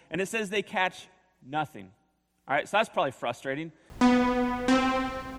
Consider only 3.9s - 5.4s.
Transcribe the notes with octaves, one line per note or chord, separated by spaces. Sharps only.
B3
C4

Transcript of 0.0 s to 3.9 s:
And it says they catch nothing. All right, so that's probably frustrating.